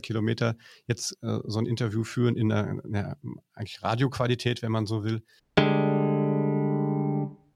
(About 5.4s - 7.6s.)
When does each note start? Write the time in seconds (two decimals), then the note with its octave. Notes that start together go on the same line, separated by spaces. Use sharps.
5.58 D3 G3 G#3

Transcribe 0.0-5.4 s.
Kilometer jetzt äh, so ein Interview führen in einer, einer eigentlich Radioqualität, wenn man so will,